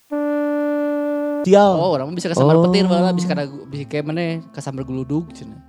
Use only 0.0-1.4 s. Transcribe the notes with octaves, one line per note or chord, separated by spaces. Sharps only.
D4